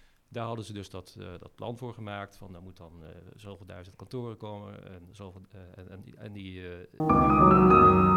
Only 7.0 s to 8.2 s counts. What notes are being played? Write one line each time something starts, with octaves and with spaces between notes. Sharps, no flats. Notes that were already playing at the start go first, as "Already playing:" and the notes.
Already playing: D#3
C#2 D6
D#6
F#3
E6
F#2 D#6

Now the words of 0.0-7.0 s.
daar hadden ze dus dat, dat plan voor gemaakt, van daar moet dan zoveel duizend kantoren komen en, zoveel, en, en, die, en die,